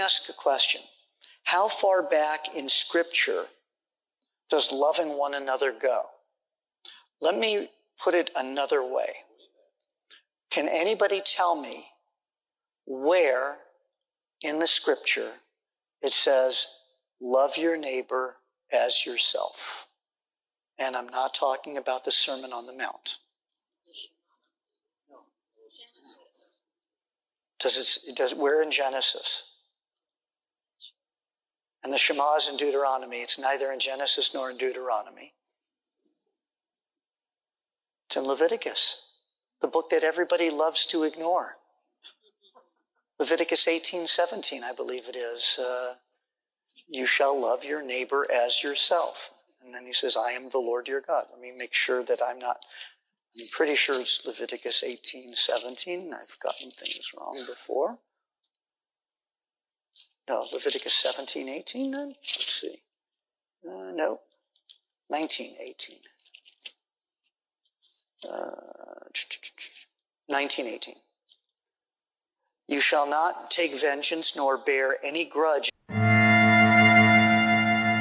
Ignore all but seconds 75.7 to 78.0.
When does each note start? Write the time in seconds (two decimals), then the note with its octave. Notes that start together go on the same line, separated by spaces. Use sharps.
75.93 A2 F5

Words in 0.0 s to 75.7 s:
ask a question. How far back in Scripture does loving one another go? Let me put it another way. Can anybody tell me where in the Scripture it says, love your neighbor as yourself? And I'm not talking about the Sermon on the Mount. Does it, does, where in Genesis? And the Shema is in Deuteronomy. It's neither in Genesis nor in Deuteronomy. It's in Leviticus, the book that everybody loves to ignore. Leviticus 18, 17, I believe it is. Uh, you shall love your neighbor as yourself. And then he says, I am the Lord your God. Let me make sure that I'm not I'm pretty sure it's Leviticus 18, 17. I've gotten things wrong before. No, Leviticus 17, 18 then? Let's see. Uh, no, 19, 18. Uh, 19, 18. You shall not take vengeance nor bear any grudge